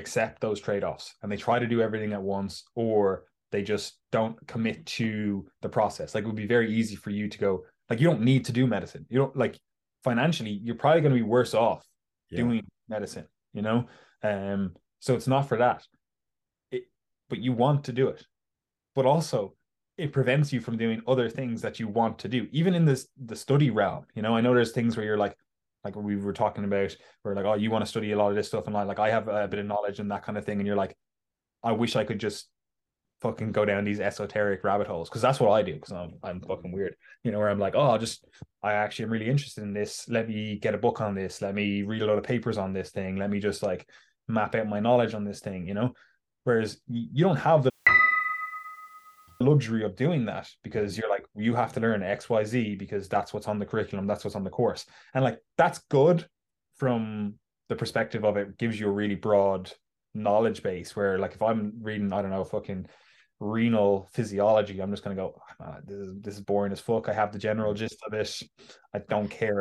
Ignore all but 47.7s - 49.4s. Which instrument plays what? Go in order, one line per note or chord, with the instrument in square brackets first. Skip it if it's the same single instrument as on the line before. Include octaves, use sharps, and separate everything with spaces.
[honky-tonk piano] D#6 B6